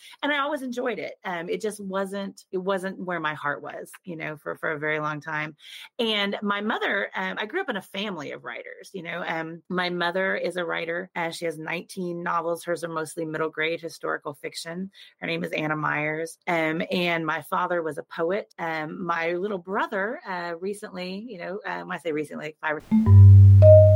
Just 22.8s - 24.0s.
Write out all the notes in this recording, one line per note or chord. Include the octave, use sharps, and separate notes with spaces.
A3
G2
D#5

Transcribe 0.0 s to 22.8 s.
and I always enjoyed it. Um, it just wasn't, it wasn't where my heart was, you know, for, for a very long time. And my mother, um, I grew up in a family of writers, you know, um, my mother is a writer and uh, she has 19 novels. Hers are mostly middle grade historical fiction. Her name is Anna Myers. Um, and my father was a poet. Um, my little brother, uh, recently, you know, um, I say recently, like five or